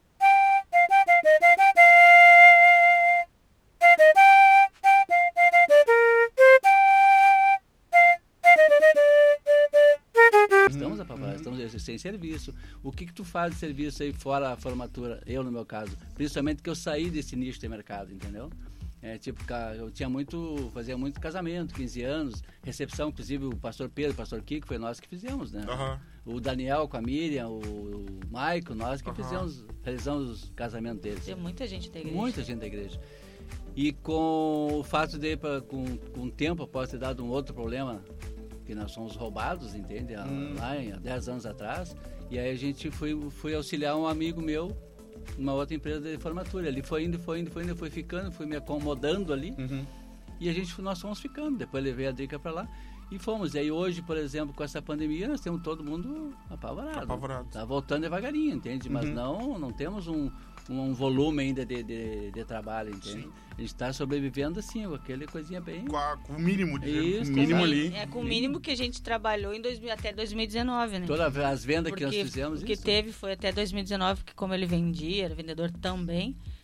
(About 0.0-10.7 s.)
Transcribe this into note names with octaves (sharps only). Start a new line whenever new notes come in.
G5
F5
G5
F5
D#5
F5
G5
F5
F5
D#5
G5
G5
F5
F5
F5
D5
A#4
C5
G5
F5
F5
D#5
D5
D#5
D5
D5
D5
A#4
G#4
G4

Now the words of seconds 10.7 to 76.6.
Estamos apavorados, estamos sem serviço. O que que tu faz de serviço aí fora a formatura? Eu, no meu caso, principalmente que eu saí desse nicho de mercado, entendeu? É, tipo, eu tinha muito, fazia muito casamento, 15 anos, recepção, inclusive o pastor Pedro, o pastor Kiko, foi nós que fizemos, né? Aham. O Daniel com a Miriam, o, o Maico, nós que Aham. fizemos, realizamos os casamentos deles. Tem muita gente da igreja. Muita gente da igreja. E com o fato de, com, com o tempo, após ter dado um outro problema, que nós somos roubados, entende? Há, Lá em- há 10 anos atrás. E aí a gente foi, foi auxiliar um amigo meu numa outra empresa de formatura. Ele foi indo, foi indo, foi indo, foi ficando, foi me acomodando ali. Uhum. E a gente, nós fomos ficando. Depois levei a Drica para lá e fomos. E aí hoje, por exemplo, com essa pandemia, nós temos todo mundo apavorado. Apavorado. Tá voltando devagarinho, entende? Mas Uhum. não, não temos um, um volume ainda de, de, de trabalho, entende? Sim. A gente está sobrevivendo assim, com aquele coisinha bem... Com, a- com o mínimo, de, Isso, mínimo ali. É com o mínimo que a gente trabalhou em 2000, até 2019, né? Todas as vendas Porque que nós fizemos, o que isso. teve foi até 2019, porque como ele vendia, era vendedor também.